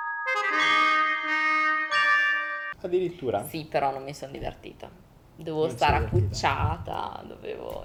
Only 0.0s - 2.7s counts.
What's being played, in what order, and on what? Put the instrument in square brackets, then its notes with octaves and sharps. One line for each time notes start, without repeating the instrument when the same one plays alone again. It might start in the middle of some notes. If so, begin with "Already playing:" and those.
Already playing: [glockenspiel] A#5 D#6 G#6
[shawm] C5
G#4
G4
D#4
[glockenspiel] D6 G6 C7 G7
[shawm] D#4
[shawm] D5 [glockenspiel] D6 G6 A#6 F7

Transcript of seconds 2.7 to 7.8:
Addirittura. Sì, però non mi sono divertita. Dovevo Non stare divertita? accucciata, dovevo...